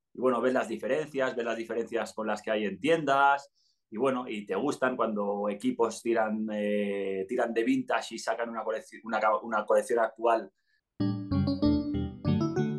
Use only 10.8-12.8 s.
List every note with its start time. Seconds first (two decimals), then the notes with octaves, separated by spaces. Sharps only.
11.00 A2 G3 D4
11.31 F#2 C#3 G3 C#4
11.47 C#4
11.62 E2 B2 A3 D4
11.94 E2 B2 G3
12.25 G2 D3 F#3 A3 D4
12.41 E4
12.56 D3 A3 F#4